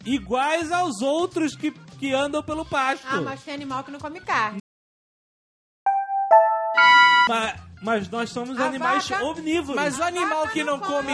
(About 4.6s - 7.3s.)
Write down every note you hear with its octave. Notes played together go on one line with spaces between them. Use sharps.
G5
E5 A5
B5 F6 C#7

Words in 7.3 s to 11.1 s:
Ma- mas nós somos A animais vaca- omnívoros. Mas o animal vaca que não não come.